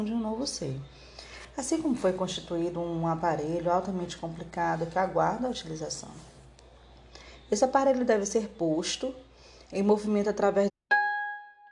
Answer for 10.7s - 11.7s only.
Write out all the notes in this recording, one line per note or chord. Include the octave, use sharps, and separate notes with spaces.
G#5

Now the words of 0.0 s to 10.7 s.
de um novo ser. Assim como foi constituído um aparelho altamente complicado que aguarda a utilização. Esse aparelho deve ser posto em movimento através